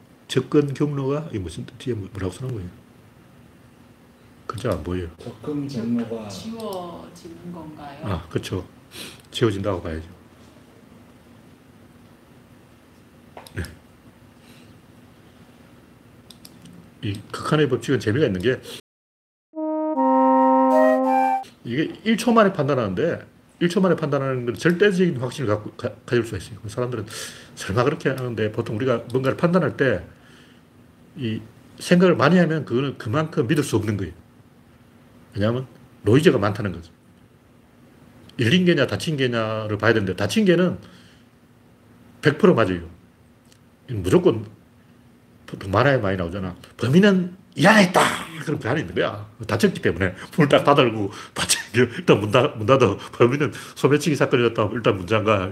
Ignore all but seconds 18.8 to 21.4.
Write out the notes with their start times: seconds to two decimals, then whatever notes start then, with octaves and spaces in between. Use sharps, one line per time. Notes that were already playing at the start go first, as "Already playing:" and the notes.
19.56 D#4
19.96 C4 A#5
20.72 D#5
21.05 G5 A5